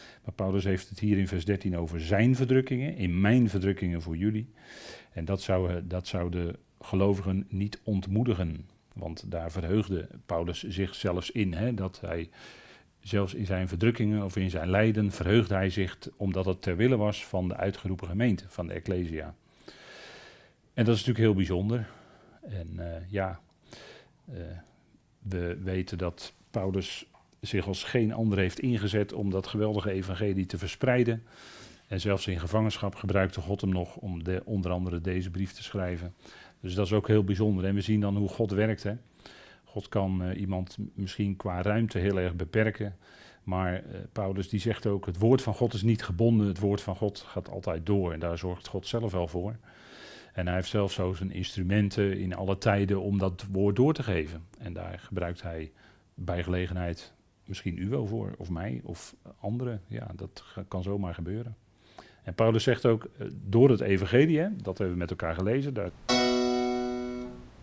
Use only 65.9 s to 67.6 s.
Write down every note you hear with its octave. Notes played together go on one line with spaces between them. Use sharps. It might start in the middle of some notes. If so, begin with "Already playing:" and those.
B2 F#4 E5 F#5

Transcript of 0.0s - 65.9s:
Maar Paulus heeft het hier in vers 13 over zijn verdrukkingen, in mijn verdrukkingen voor jullie. En dat zou, dat zou de gelovigen niet ontmoedigen. Want daar verheugde Paulus zich zelfs in. Hè, dat hij zelfs in zijn verdrukkingen of in zijn lijden verheugde hij zich omdat het ter wille was van de uitgeroepen gemeente, van de Ecclesia. En dat is natuurlijk heel bijzonder. En uh, ja, uh, we weten dat Paulus zich als geen ander heeft ingezet om dat geweldige evangelie te verspreiden. En zelfs in gevangenschap gebruikte God hem nog om de, onder andere deze brief te schrijven. Dus dat is ook heel bijzonder. En we zien dan hoe God werkt. Hè. God kan uh, iemand misschien qua ruimte heel erg beperken. Maar Paulus die zegt ook, het woord van God is niet gebonden. Het woord van God gaat altijd door. En daar zorgt God zelf wel voor. En hij heeft zelfs zo zijn instrumenten in alle tijden om dat woord door te geven. En daar gebruikt hij bij gelegenheid misschien u wel voor, of mij, of anderen. Ja, dat kan zomaar gebeuren. En Paulus zegt ook, eh, door het evangelie, dat hebben we met elkaar gelezen, daar